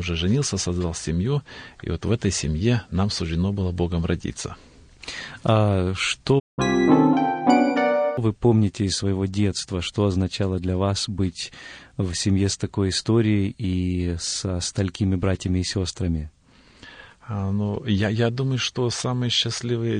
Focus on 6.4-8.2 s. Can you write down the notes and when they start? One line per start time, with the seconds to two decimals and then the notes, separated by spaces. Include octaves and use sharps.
6.58 C2 C3 F4 G4 G#5 B6
6.88 D#3 C4 C#4 A4
7.13 F4 G5
7.46 F#3 B3 C#4 D4 F#5 D7
7.76 A#4 D5 F#5